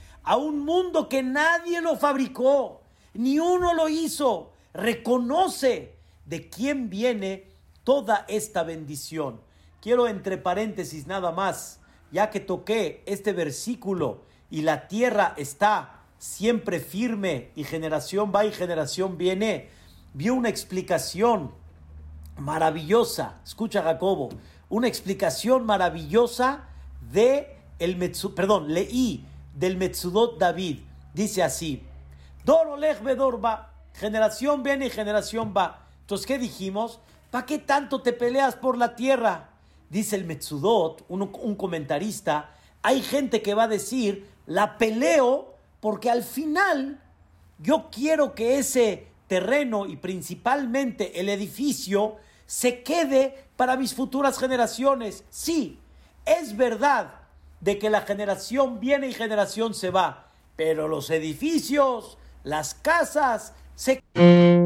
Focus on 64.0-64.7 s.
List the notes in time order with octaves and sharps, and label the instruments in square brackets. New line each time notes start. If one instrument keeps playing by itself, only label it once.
[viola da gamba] F3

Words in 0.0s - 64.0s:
a un mundo que nadie lo fabricó, ni uno lo hizo. Reconoce de quién viene toda esta bendición. Quiero entre paréntesis nada más, ya que toqué este versículo y la tierra está siempre firme y generación va y generación viene, vi una explicación maravillosa, escucha Jacobo, una explicación maravillosa de el Metsu, perdón, leí del Metsudot David. Dice así: Dorolech Bedorba, generación viene y generación va. Entonces, ¿qué dijimos? ¿Para qué tanto te peleas por la tierra? Dice el Metsudot, un comentarista. Hay gente que va a decir: La peleo porque al final yo quiero que ese terreno y principalmente el edificio se quede para mis futuras generaciones. Sí, es verdad de que la generación viene y generación se va, pero los edificios, las casas, se